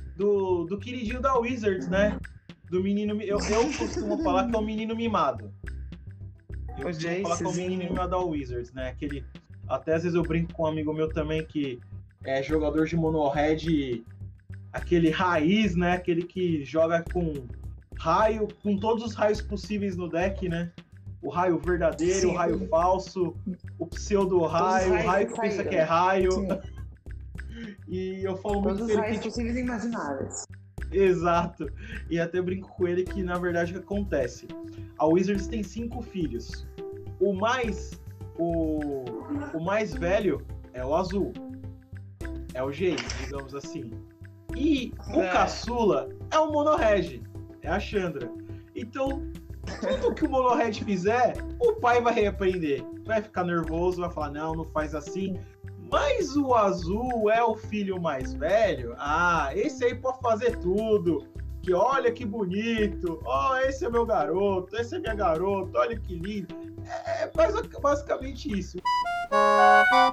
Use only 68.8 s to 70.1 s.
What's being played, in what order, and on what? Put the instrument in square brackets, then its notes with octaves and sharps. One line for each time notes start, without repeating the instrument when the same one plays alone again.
[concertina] B5
F5
G#3 C#5
[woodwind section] F#5
[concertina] C4 B5 D6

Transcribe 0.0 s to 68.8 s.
do, do queridinho da Wizards, né? Do menino. Eu, eu costumo falar que é o menino mimado. Eu o costumo Jace, falar que é o menino mimado da Wizards, né? Aquele. Até às vezes eu brinco com um amigo meu também que é jogador de monohead, aquele raiz, né? Aquele que joga com raio, com todos os raios possíveis no deck, né? O raio verdadeiro, Sim. o raio falso, o pseudo raio, o raio que pensa que é raio. E eu falo todos muito os raios que, possíveis e imagináveis. Exato. E até brinco com ele que, na verdade, o que acontece? A Wizards tem cinco filhos. O mais. O, o mais velho é o azul. É o jeito, digamos assim. E o é. caçula é o monoreg, é a Chandra. Então, tudo que o monoreg fizer, o pai vai repreender. Vai ficar nervoso, vai falar, não, não faz assim. Mas o azul é o filho mais velho. Ah, esse aí pode fazer tudo. Que olha que bonito. Ó, oh, esse é meu garoto, esse é minha garota, olha que lindo. É, é basicamente isso.